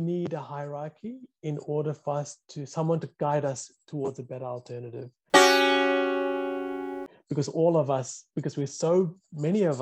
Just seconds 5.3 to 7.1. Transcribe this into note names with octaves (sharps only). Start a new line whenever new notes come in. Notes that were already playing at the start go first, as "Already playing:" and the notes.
C#4 F#4 G4